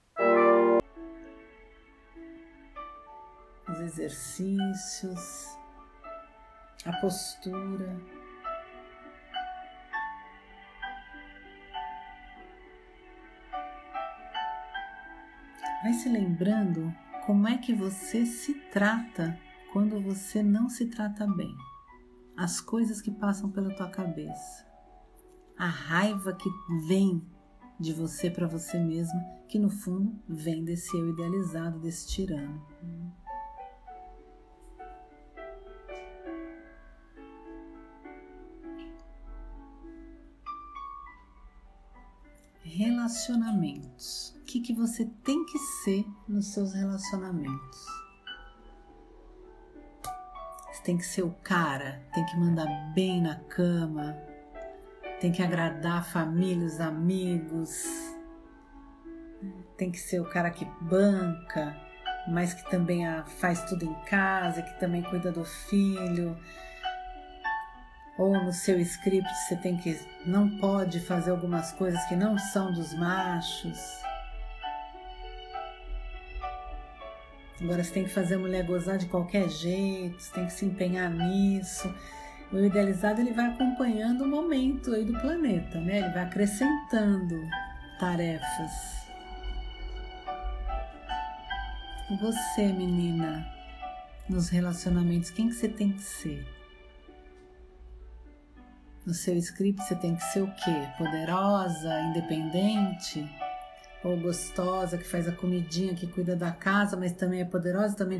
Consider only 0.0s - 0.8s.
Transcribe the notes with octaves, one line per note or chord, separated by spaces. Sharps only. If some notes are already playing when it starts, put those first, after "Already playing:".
A#2 G3 A#3 F4 E5
D5